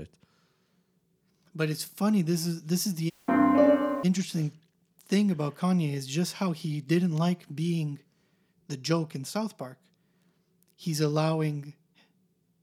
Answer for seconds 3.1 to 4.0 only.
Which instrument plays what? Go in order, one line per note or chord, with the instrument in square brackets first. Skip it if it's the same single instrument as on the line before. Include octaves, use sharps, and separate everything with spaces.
[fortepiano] G2 C4
[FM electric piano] C#4 [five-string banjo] A4 D5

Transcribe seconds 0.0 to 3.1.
it. but it's funny this is this is the